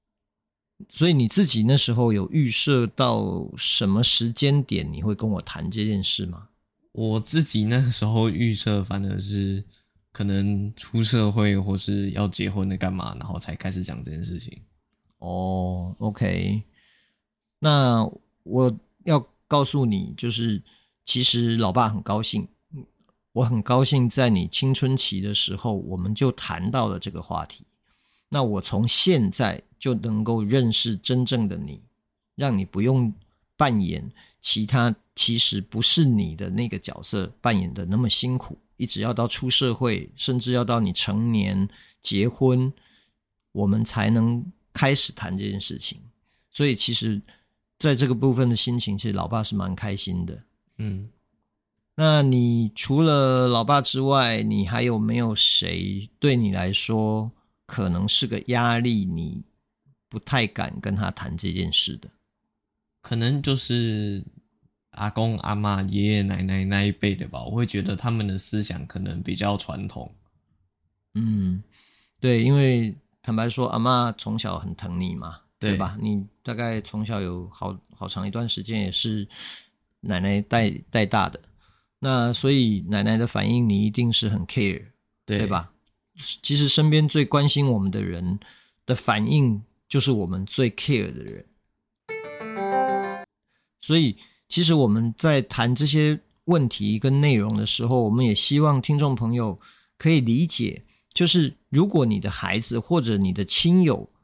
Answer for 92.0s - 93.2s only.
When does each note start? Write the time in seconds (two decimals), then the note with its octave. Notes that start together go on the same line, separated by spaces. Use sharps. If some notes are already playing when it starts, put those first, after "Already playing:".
92.09 A4
92.24 D4
92.40 A3
92.56 G3
92.72 C4
92.88 G3
93.03 F4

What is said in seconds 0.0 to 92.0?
所以你自己那时候有预设到什么时间点你会跟我谈这件事吗？我自己那个时候预设，反正是可能出社会或是要结婚的干嘛，然后才开始讲这件事情。哦，OK，那我要告诉你，就是其实老爸很高兴。我很高兴在你青春期的时候，我们就谈到了这个话题。那我从现在就能够认识真正的你，让你不用扮演其他其实不是你的那个角色，扮演的那么辛苦，一直要到出社会，甚至要到你成年结婚，我们才能开始谈这件事情。所以，其实在这个部分的心情，其实老爸是蛮开心的。嗯。那你除了老爸之外，你还有没有谁对你来说可能是个压力？你不太敢跟他谈这件事的，可能就是阿公、阿妈、爷爷奶奶那一辈的吧。我会觉得他们的思想可能比较传统。嗯，对，因为坦白说，阿妈从小很疼你嘛，对，对吧？你大概从小有好好长一段时间也是奶奶带带大的。那所以奶奶的反应你一定是很 care，对，对吧？其实身边最关心我们的人 的反应，就是我们最 care 的人。